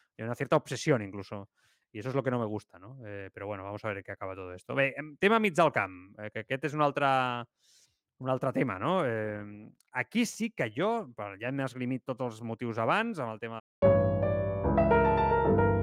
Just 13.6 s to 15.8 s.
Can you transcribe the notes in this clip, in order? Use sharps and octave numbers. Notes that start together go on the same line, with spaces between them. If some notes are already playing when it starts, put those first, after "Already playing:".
A1 G2 E3 C#5
D5
C#2 C#3 E3
E5
A#4
A5
A5
A#4
G1 G2 E3 A4
A#4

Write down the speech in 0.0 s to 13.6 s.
Hay una cierta obsesión incluso. I això és el que no me gusta, no? Eh, però bueno, vamos a ver què acaba tot esto. Bé, em, tema camp, eh, que aquest és un altre, un altre tema, no? Eh, aquí sí que jo, ja hem esgrimit tots els motius abans, amb el tema